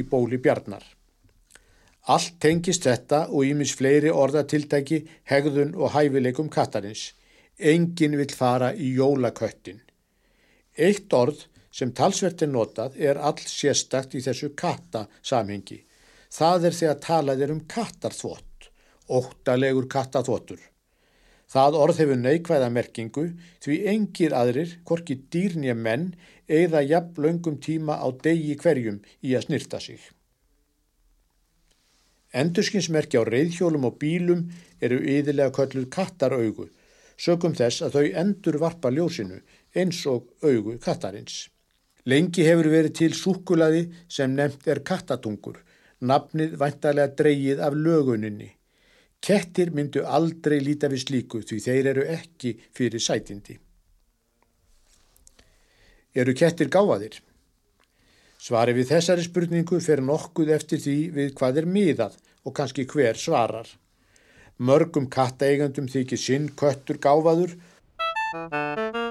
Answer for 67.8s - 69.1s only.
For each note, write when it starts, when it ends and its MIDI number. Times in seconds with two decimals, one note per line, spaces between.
68.00 68.10 76
68.16 68.29 81
68.33 68.45 52
68.52 68.74 50
68.76 68.88 57
68.94 69.08 58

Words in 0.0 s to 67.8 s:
bóli bjarnar. Allt tengist þetta og ímis fleiri orðatiltæki, hegðun og hæfileikum kattarins. Engin vil fara í jólaköttin. Eitt orð sem talsvert er notað er all sérstakt í þessu kattasamhengi. Það er þegar talað er um kattarþvott, óttalegur kattaþvottur. Það orð hefur neikvæða merkingu því engir aðrir, korki dýrnja menn, eða jafn laungum tíma á degi hverjum í að snirta sig. Endurskinsmerki á reyðhjólum og bílum eru yðilega kölluð kattaraugu, sögum þess að þau endur varpa ljósinu eins og augu kattarins. Lengi hefur verið til súkulaði sem nefnt er kattatungur, nafnið væntalega dreyið af löguninni. Kettir myndu aldrei líta við slíku því þeir eru ekki fyrir sætindi. Eru kettir gáfaðir? Svari við þessari spurningu fer nokkuð eftir því við hvað er miðað og kannski hver svarar. Mörgum kattaeigandum þykir sinn köttur gáfaður,